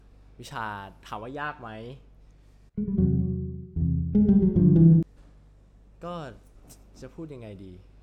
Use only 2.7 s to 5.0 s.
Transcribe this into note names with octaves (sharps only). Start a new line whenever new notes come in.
G#3
G3
E2 C3 F#3
E2 C3
G#3
G3
F#3
G2 D3 F3
E3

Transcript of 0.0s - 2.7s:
วิชาถามว่ายากไหม